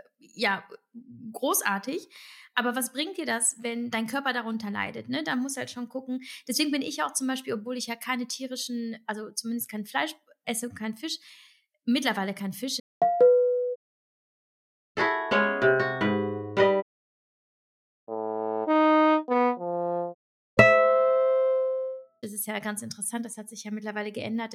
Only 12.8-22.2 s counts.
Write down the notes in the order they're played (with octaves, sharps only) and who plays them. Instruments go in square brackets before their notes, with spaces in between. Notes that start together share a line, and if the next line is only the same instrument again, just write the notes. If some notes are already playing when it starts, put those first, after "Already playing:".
[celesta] F5
B4
[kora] E4 F#4 G#4 A4
G#3 B3 C#4 C#5
C3
F#4
G#2 B4
G3 B4 D#5
[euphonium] A2
D#4
B3
F3
[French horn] C5 [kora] E5